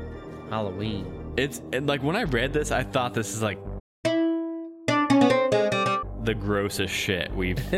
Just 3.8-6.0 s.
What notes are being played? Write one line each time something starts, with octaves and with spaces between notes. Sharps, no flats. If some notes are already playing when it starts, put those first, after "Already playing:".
E4
D4
C#4
B3
C4
G#3
G3
G3